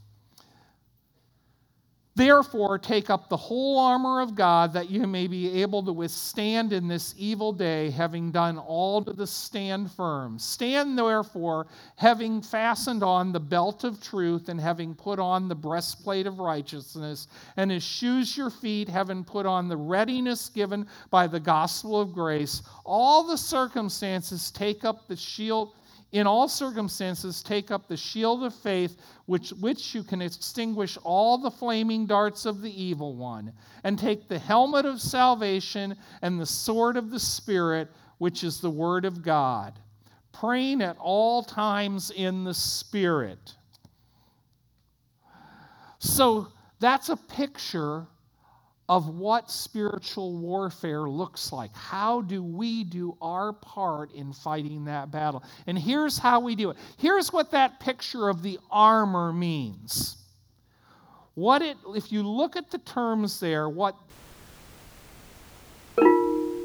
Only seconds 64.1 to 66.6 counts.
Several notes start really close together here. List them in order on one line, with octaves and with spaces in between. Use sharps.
A#4 D#4 F4